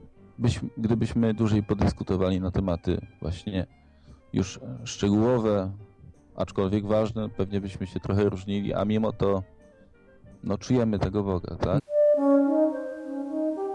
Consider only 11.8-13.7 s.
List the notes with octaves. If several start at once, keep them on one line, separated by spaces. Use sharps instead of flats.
D5
C#4
D#4
C5
C#4
D#4
G4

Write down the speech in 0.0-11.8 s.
byśmy, gdybyśmy dłużej podyskutowali na tematy właśnie już szczegółowe, aczkolwiek ważne, pewnie byśmy się trochę różnili, a mimo to no czujemy tego Boga, tak?